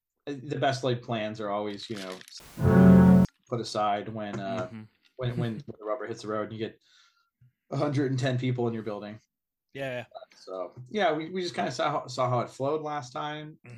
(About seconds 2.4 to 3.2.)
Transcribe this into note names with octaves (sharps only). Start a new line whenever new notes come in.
F2 C3 F#3 A3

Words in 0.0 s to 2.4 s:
the best laid plans are always you know